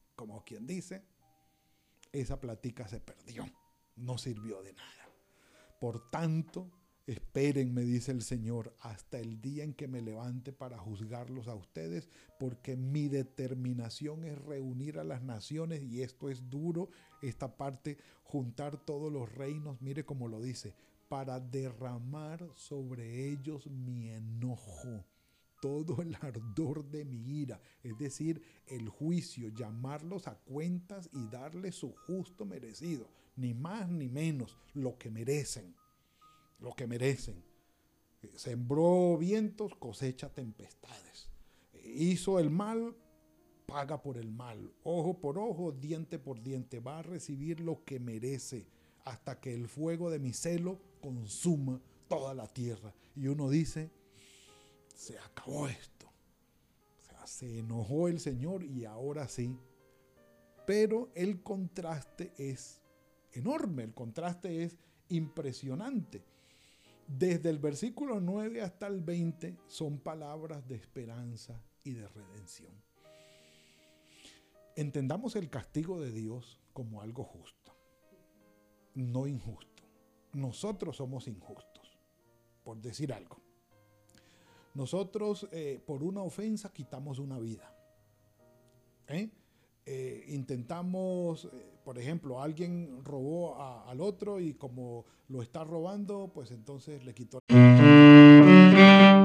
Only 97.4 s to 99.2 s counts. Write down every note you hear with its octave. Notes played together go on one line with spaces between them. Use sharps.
B2
D3
F#3
G3